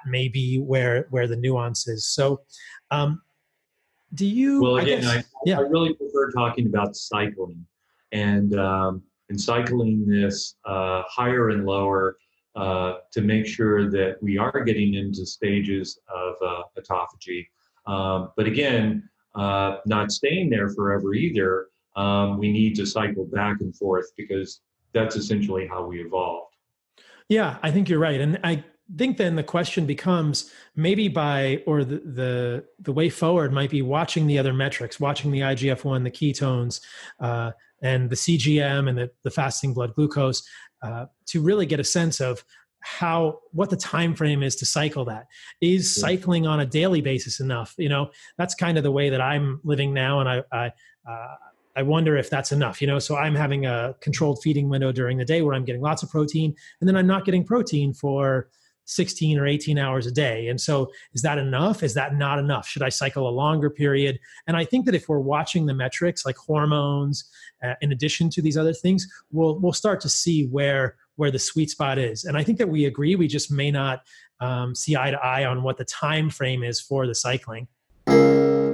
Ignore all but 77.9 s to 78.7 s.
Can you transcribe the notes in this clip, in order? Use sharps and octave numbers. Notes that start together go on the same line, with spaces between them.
C#2 A#3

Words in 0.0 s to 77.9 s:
may be where where the nuance is. So. Um, do you? Well, again, I, guess, I, yeah. I really prefer talking about cycling and um, and cycling this uh, higher and lower uh, to make sure that we are getting into stages of uh, autophagy. Um, but again, uh, not staying there forever either. Um, we need to cycle back and forth because that's essentially how we evolved. Yeah, I think you're right, and I think then the question becomes maybe by or the, the the way forward might be watching the other metrics watching the igf-1 the ketones uh, and the cgm and the, the fasting blood glucose uh, to really get a sense of how what the time frame is to cycle that. Is cycling on a daily basis enough? You know that's kind of the way that i'm living now and i i uh, I wonder if that's enough, you know. So I'm having a controlled feeding window during the day where I'm getting lots of protein, and then I'm not getting protein for 16 or 18 hours a day. And so, is that enough? Is that not enough? Should I cycle a longer period? And I think that if we're watching the metrics like hormones, uh, in addition to these other things, we'll we'll start to see where where the sweet spot is. And I think that we agree. We just may not um, see eye to eye on what the time frame is for the cycling.